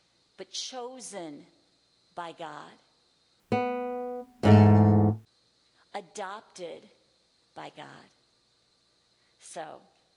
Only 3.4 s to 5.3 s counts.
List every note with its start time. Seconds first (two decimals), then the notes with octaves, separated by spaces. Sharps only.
3.52 B3
4.43 E2 G#2 A3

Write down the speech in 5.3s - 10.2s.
adopted by God. So,